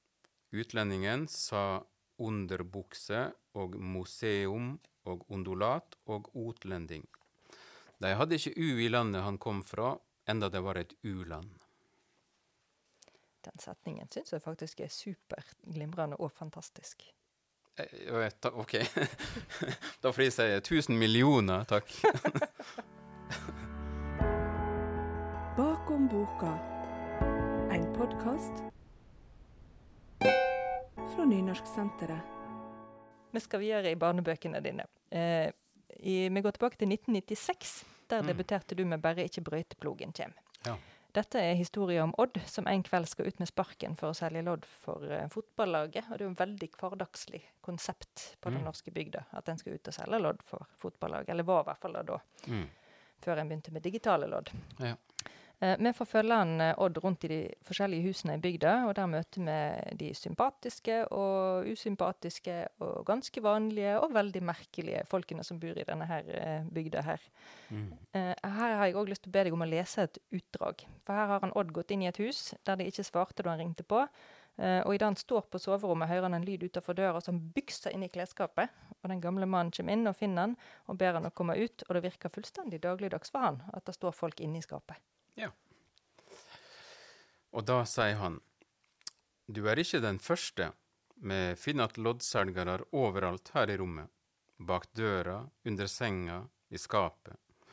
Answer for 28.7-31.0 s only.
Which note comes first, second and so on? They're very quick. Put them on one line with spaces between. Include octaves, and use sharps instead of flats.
G5 C5 F#5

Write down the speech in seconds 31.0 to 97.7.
fra Nynorsksenteret. Vi skal videre i barnebøkene dine. Eh, i, vi går tilbake til 1996. Der Mm. debuterte du med 'Bare ikke brøyteplogen kjem'. Ja. Dette er historien om Odd, som en kveld skal ut med sparken for å selge lodd for uh, fotballaget. Og det er jo et veldig hverdagslig konsept på den Mm. norske bygda, at en skal ut og selge lodd for fotballaget. Eller var i hvert fall det da, Mm. før en begynte med digitale lodd. ja. Eh, Vi får følge han eh, Odd rundt i de forskjellige husene i bygda, og der møter vi de sympatiske og usympatiske og ganske vanlige og veldig merkelige folkene som bor i denne her eh, bygda her. Mm. Her har jeg òg lyst til å be deg om å lese et utdrag. For her har han Odd gått inn i et hus der de ikke svarte da han ringte på. Og idet han står på soverommet, hører han en lyd utenfor døra som bykser inn i klesskapet. Og den gamle mannen kommer inn og finner han og ber han å komme ut, og det virker fullstendig dagligdags for han at det står folk inne i skapet. Ja. Og da sier han, du er ikke den første, vi finner at loddselgere overalt her i rommet, bak døra, under senga, i skapet.